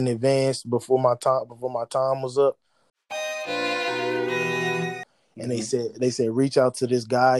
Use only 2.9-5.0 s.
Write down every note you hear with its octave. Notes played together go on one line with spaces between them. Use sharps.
C5 D#5 G5 D#6
A#2 F3 D4 F4 B4
B2 D#4 F#4 G4
E3 D#6 A#6
F#5